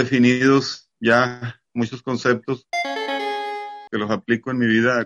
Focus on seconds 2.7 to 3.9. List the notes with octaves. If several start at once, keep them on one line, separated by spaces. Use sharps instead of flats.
F5
C#4
A4
C#4
G#4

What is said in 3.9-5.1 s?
que los aplico en mi vida